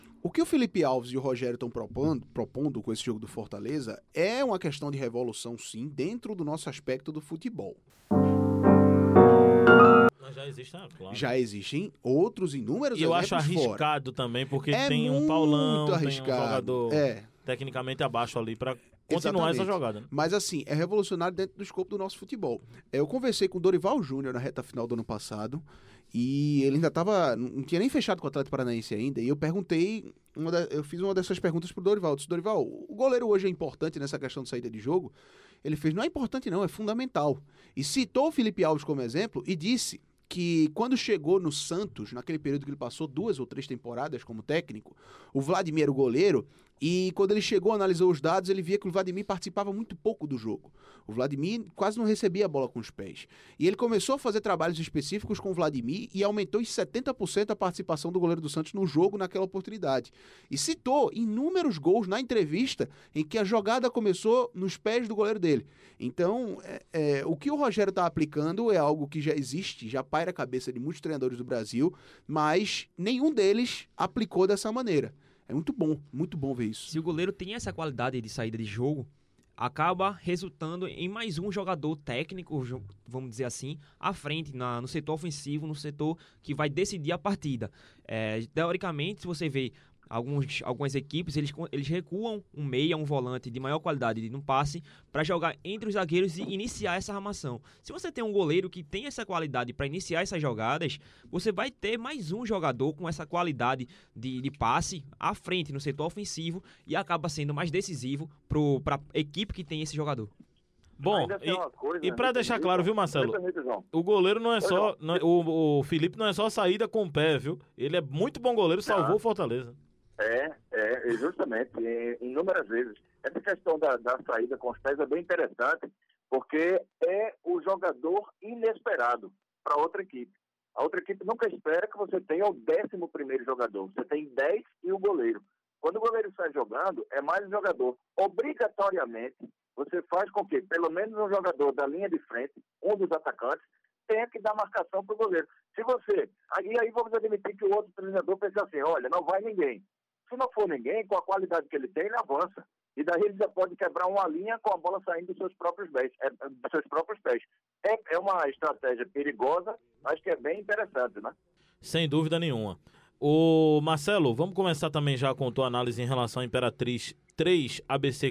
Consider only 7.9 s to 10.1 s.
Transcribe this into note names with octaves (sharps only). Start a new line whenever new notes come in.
G2 D3 G3 C4
G2 D3 G3 C4
B2 F#3 A#3
B2 F#3 A#3 F6
D#6
E6